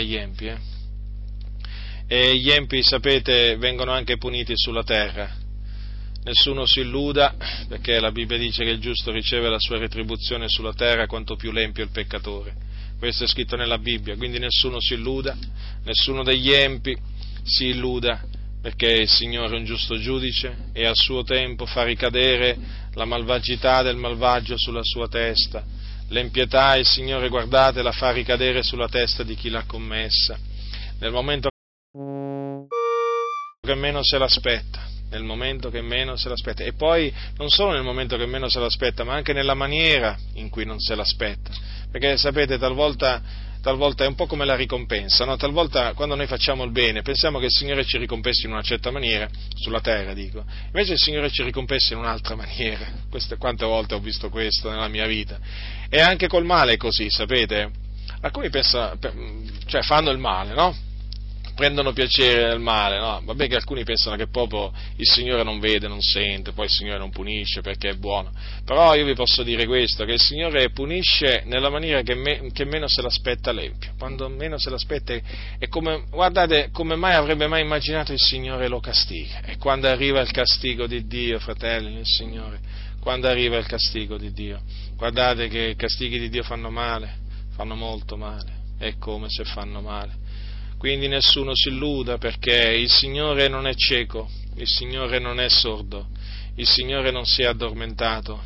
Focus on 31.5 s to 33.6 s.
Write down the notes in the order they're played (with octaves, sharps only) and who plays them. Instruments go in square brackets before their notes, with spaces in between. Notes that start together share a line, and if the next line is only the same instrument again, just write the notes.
[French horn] C#3
[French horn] A#4 [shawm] D6